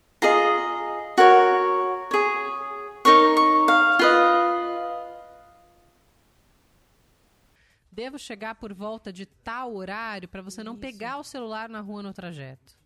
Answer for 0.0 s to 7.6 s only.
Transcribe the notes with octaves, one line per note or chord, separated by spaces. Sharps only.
F4 G#4 D#5 A#5
F#4 A#4 C#5
G#4 C#5
D#4 A#4 C#5 C#6
C#6
F5
F4 B4 D#5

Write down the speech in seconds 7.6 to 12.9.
devo chegar por volta de tal horário pra você não Isso. pegar o celular na rua no trajeto.